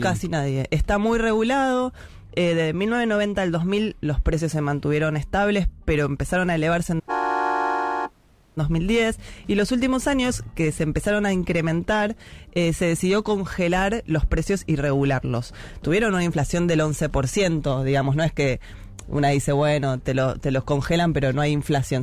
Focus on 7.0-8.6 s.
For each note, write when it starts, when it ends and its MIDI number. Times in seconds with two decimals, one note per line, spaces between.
7.09 8.05 62
7.09 8.05 65
7.09 8.05 66
7.09 8.05 70
7.09 8.05 80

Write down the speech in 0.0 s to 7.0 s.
Casi nadie. Está muy regulado. Eh, de 1990 al 2000 los precios se mantuvieron estables, pero empezaron a elevarse en